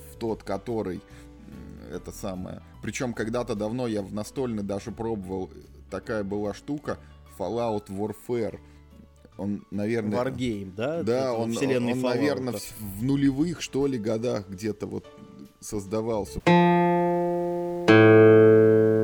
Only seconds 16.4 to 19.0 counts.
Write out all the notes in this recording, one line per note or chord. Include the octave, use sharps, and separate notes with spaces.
F3
A2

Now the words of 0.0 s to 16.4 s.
в тот, который это самое, Причем когда-то давно я в настольный даже пробовал, такая была штука, Fallout Warfare. Он, наверное... Wargame, да? Да, он, он, он наверное, в, в нулевых, что ли, годах где-то вот создавался.